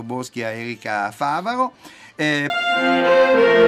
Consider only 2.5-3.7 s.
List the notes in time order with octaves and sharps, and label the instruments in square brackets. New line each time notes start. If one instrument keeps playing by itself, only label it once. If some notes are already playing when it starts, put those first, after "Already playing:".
Already playing: [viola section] F5
F3 C4
C5
F3 A3 A#4